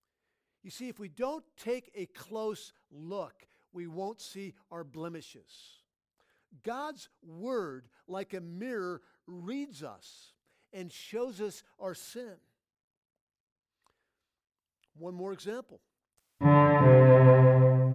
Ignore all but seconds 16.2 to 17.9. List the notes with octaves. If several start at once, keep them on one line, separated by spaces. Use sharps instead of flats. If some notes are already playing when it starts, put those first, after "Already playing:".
D3
C3